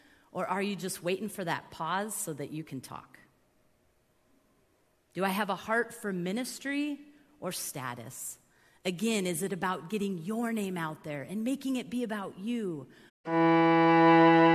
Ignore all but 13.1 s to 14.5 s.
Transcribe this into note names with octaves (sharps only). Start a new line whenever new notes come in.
E3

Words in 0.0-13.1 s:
or are you just waiting for that pause so that you can talk? Do I have a heart for ministry or status? Again, is it about getting your name out there and making it be about you?